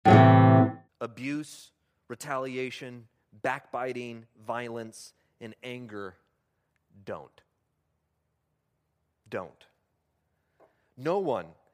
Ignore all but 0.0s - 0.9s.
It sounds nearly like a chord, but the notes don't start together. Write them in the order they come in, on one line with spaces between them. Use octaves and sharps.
A2 F#3 C3 E3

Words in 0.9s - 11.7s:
abuse, retaliation, backbiting, violence, and anger don't. Don't. No one